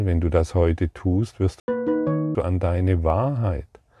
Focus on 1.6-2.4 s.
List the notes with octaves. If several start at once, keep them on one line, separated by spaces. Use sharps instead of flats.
A#3 B4
D#4 B4
D#3 C#5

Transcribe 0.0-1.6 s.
wenn du das heute tust, wirst